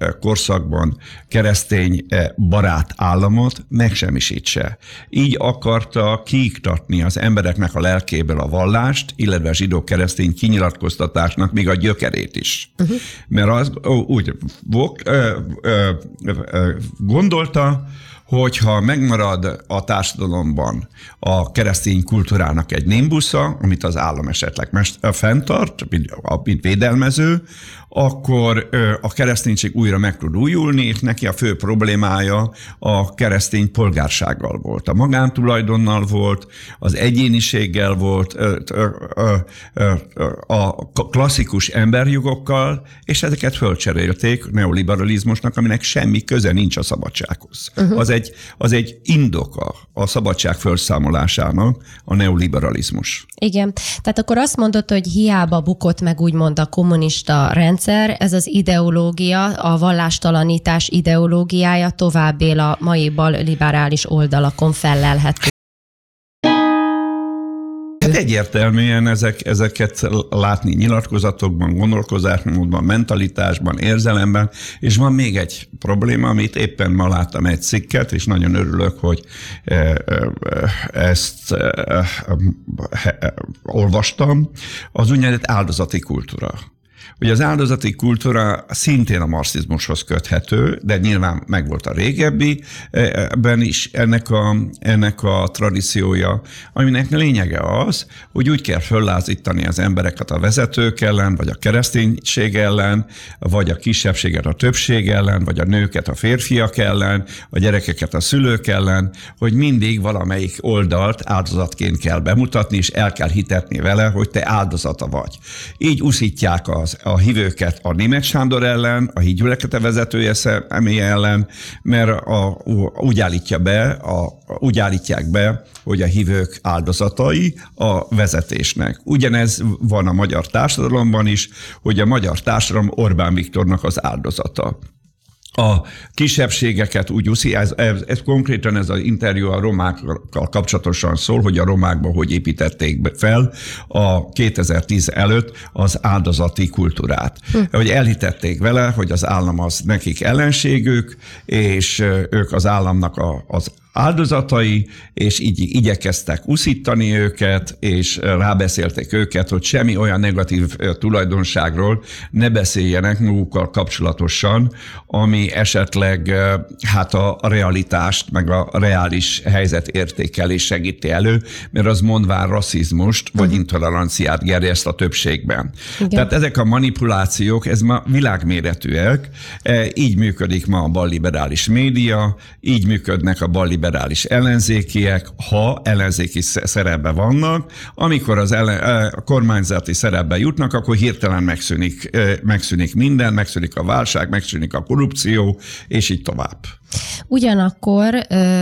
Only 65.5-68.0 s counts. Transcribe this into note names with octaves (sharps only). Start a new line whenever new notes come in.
D#4 G#5 B5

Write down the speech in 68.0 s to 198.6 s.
Hát egyértelműen ezek, ezeket látni nyilatkozatokban, gondolkozásmódban, mentalitásban, érzelemben, és van még egy probléma, amit éppen ma láttam egy cikket, és nagyon örülök, hogy eh, eh, ezt eh, olvastam, az úgynevezett áldozati kultúra. Ugye az áldozati kultúra szintén a marxizmushoz köthető, de nyilván megvolt a régebbi, ebben is ennek a, ennek a tradíciója, aminek lényege az, hogy úgy kell föllázítani az embereket a vezetők ellen, vagy a kereszténység ellen, vagy a kisebbséget a többség ellen, vagy a nőket a férfiak ellen, a gyerekeket a szülők ellen, hogy mindig valamelyik oldalt áldozatként kell bemutatni, és el kell hitetni vele, hogy te áldozata vagy. Így uszítják az a hívőket a német Sándor ellen, a hídgyülekezete vezetője személye ellen, mert a, úgy állítja be, a, úgy állítják be, hogy a hívők áldozatai a vezetésnek. Ugyanez van a magyar társadalomban is, hogy a magyar társadalom Orbán Viktornak az áldozata a kisebbségeket úgy úszi, ez, ez, ez konkrétan ez az interjú a romákkal kapcsolatosan szól, hogy a romákban hogy építették fel a 2010 előtt az áldozati kultúrát. Hm. Hogy elhitették vele, hogy az állam az nekik ellenségük, és ők az államnak a, az áldozatai, és így igyekeztek uszítani őket, és rábeszélték őket, hogy semmi olyan negatív tulajdonságról ne beszéljenek magukkal kapcsolatosan, ami esetleg hát a realitást, meg a reális helyzet értékelés segíti elő, mert az mondván rasszizmust vagy uh-huh. intoleranciát gerjeszt a többségben. Igen. Tehát ezek a manipulációk, ez ma világméretűek, e, így működik ma a balliberális média, így működnek a balliberális liberális ellenzékiek, ha ellenzéki szerepben vannak, amikor az ellen, a kormányzati szerepbe jutnak, akkor hirtelen megszűnik, megszűnik minden, megszűnik a válság, megszűnik a korrupció, és így tovább. Ugyanakkor